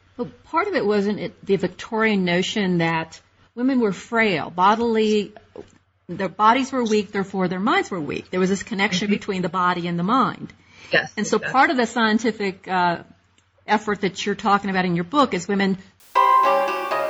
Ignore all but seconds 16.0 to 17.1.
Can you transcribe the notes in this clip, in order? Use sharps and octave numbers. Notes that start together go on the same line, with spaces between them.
G4 C5 B5 C6
G3 C#4 G4
F#4 G4
C#3 D#5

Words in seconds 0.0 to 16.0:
Well, part of it wasn't it the Victorian notion that women were frail, bodily, their bodies were weak, therefore their minds were weak. There was this connection mm-hmm. between the body and the mind. Yes. And so exactly. part of the scientific uh, effort that you're talking about in your book is women